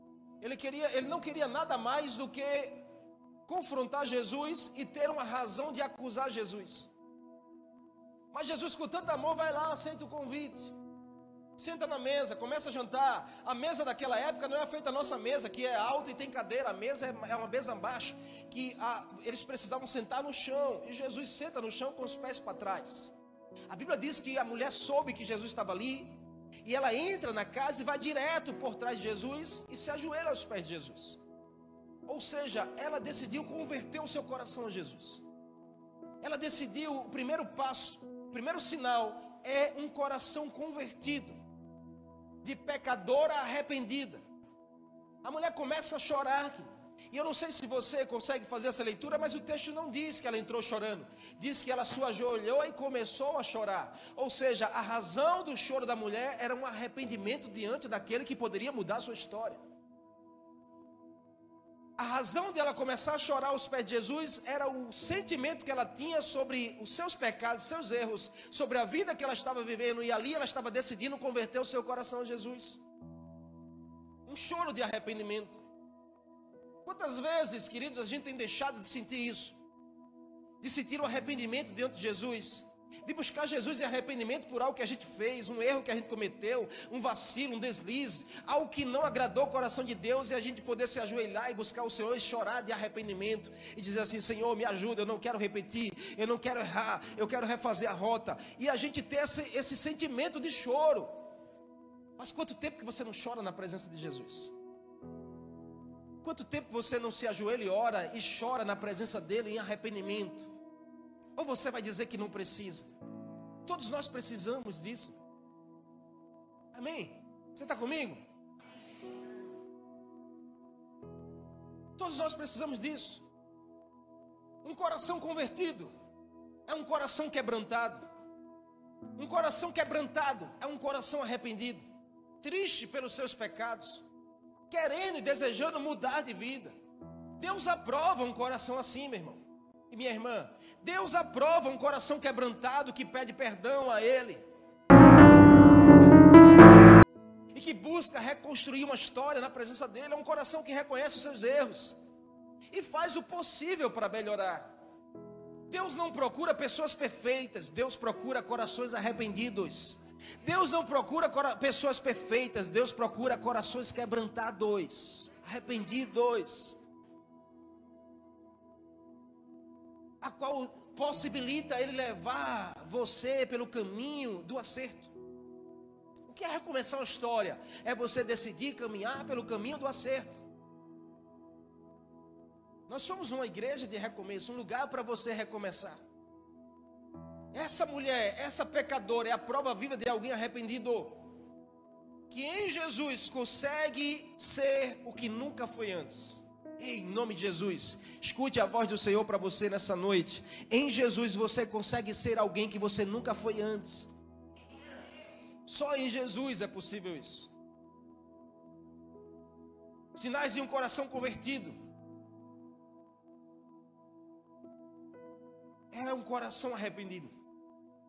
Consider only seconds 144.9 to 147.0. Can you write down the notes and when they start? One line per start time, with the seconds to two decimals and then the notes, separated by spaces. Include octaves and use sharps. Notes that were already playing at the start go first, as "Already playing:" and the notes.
Already playing: B1 A#2 F3 C4 C#4
145.00 D#4
145.18 G#1 G2 E3 D4
145.53 C#4
145.87 F#2 C#3 F3 D4
146.12 D#4
146.34 E4
146.58 A1 A2 F3 E4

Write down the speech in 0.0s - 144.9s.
Ele queria, ele não queria nada mais do que confrontar Jesus e ter uma razão de acusar Jesus. Mas Jesus, com tanto amor, vai lá, aceita o convite. Senta na mesa, começa a jantar. A mesa daquela época não é feita a nossa mesa, que é alta e tem cadeira. A mesa é, é uma mesa baixa, que a, eles precisavam sentar no chão. E Jesus senta no chão com os pés para trás. A Bíblia diz que a mulher soube que Jesus estava ali. E ela entra na casa e vai direto por trás de Jesus e se ajoelha aos pés de Jesus. Ou seja, ela decidiu converter o seu coração a Jesus. Ela decidiu, o primeiro passo, o primeiro sinal é um coração convertido de pecadora arrependida. A mulher começa a chorar. E eu não sei se você consegue fazer essa leitura, mas o texto não diz que ela entrou chorando. Diz que ela se ajoelhou e começou a chorar. Ou seja, a razão do choro da mulher era um arrependimento diante daquele que poderia mudar a sua história. A razão de ela começar a chorar aos pés de Jesus era o sentimento que ela tinha sobre os seus pecados, seus erros, sobre a vida que ela estava vivendo, e ali ela estava decidindo converter o seu coração a Jesus. Um choro de arrependimento. Quantas vezes, queridos, a gente tem deixado de sentir isso? De sentir o arrependimento diante de Jesus? de buscar Jesus em arrependimento por algo que a gente fez, um erro que a gente cometeu, um vacilo, um deslize, algo que não agradou o coração de Deus e a gente poder se ajoelhar e buscar o Senhor e chorar de arrependimento e dizer assim: Senhor, me ajuda, eu não quero repetir, eu não quero errar, eu quero refazer a rota. E a gente ter esse, esse sentimento de choro. Mas quanto tempo que você não chora na presença de Jesus? Quanto tempo você não se ajoelha e ora e chora na presença dele em arrependimento? Ou você vai dizer que não precisa? Todos nós precisamos disso. Amém? Você está comigo? Todos nós precisamos disso. Um coração convertido é um coração quebrantado. Um coração quebrantado é um coração arrependido, triste pelos seus pecados, querendo e desejando mudar de vida. Deus aprova um coração assim, meu irmão e minha irmã, Deus aprova um coração quebrantado que pede perdão a Ele,